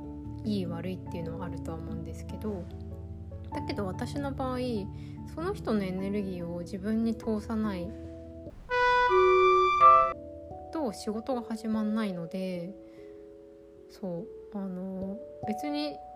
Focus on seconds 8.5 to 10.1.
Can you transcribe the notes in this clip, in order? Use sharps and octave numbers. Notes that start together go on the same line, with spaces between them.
B4
F#4 D6
C5 E5 D6